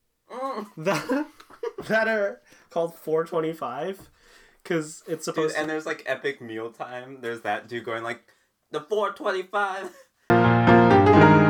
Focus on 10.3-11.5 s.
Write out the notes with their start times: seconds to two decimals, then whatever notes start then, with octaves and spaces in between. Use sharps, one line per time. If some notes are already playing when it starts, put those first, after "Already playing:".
Already playing: A#2 F3 A#3 F4
10.44 A#2
10.67 F3 A#3
10.90 G2 G4
11.06 G#4
11.13 D#3 G#3
11.21 A#4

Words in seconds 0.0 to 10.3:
that that are called 425 because it's dude, supposed and there's like epic meal time. There's that dude going like the 425,